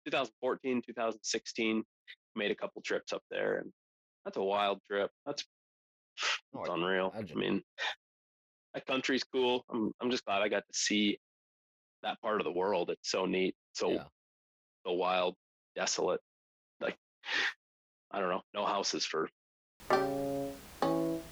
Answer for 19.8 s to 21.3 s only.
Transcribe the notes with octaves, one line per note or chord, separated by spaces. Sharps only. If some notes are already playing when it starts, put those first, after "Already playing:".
C#3 G3 G4
E3 C#4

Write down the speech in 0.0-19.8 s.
2014, 2016, made a couple trips up there, and that's a wild trip. That's Oh, it's I unreal. imagine. I mean, that country's cool. I'm I'm just glad I got to see that part of the world. It's so neat, so Yeah. so wild, desolate. Like I don't know, no houses for